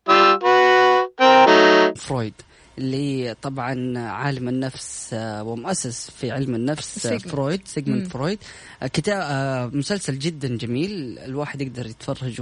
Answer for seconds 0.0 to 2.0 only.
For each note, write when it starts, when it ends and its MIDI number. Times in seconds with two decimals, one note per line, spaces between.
0.09 0.31 55
0.09 0.31 65
0.09 0.31 88
0.44 1.00 66
0.44 1.00 71
1.20 1.43 60
1.20 1.43 70
1.20 1.43 79
1.47 1.85 54
1.47 1.85 57
1.47 1.85 63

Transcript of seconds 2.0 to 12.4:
فرويد اللي طبعا عالم النفس آه، ومؤسس في علم النفس آه، سيجموند. فرويد سيجموند مم. فرويد آه، كتاب مسلسل جدا جميل الواحد يقدر يتفرج